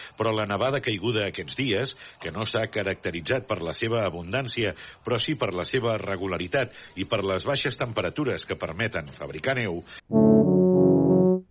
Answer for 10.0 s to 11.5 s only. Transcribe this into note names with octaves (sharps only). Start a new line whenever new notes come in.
F#2 A2 D3 A3
F#3
F#2 C#3 E3
F#3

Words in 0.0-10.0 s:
però la nevada caiguda aquests dies, que no s'ha caracteritzat per la seva abundància, però sí per la seva regularitat i per les baixes temperatures que permeten fabricar neu,